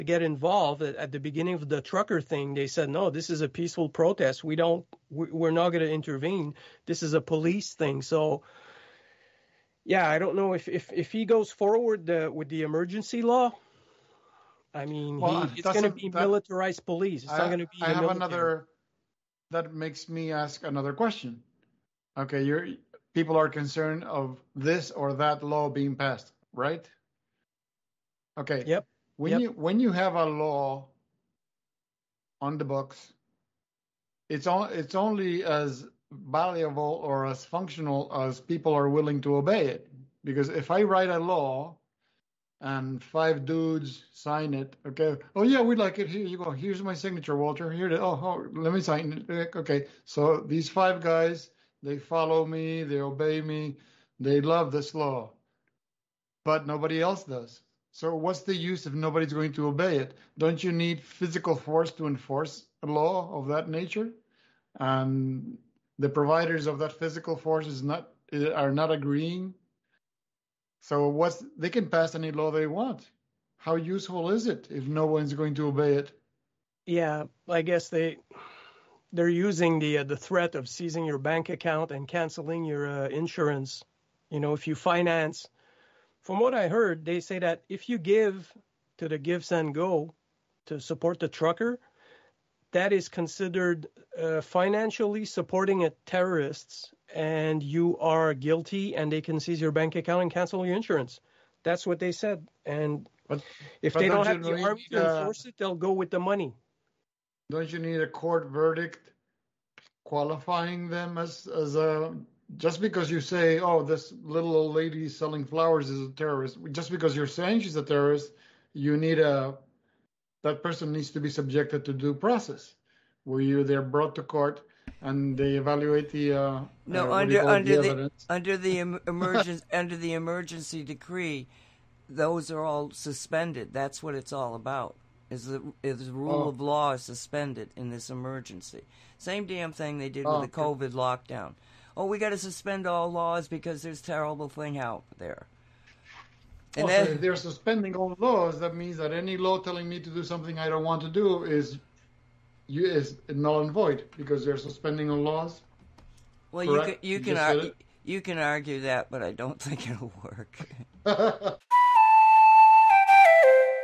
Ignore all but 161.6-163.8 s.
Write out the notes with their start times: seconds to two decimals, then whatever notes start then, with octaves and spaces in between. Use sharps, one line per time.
161.71 B5
161.96 A5
162.90 G5
163.07 G5
163.25 E5
163.43 C5